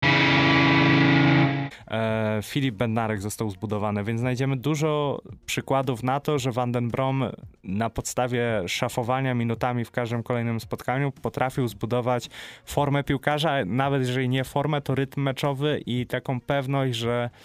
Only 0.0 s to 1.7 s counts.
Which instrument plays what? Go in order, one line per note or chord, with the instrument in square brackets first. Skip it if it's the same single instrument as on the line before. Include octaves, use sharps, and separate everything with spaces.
[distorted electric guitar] C#3 E3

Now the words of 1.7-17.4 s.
E, Filip Bednarek został zbudowany, więc znajdziemy dużo przykładów na to, że Vandenbrom na podstawie szafowania minutami w każdym każdym kolejnym spotkaniu potrafił zbudować formę piłkarza, nawet jeżeli nie formę, to rytm meczowy i taką pewność, że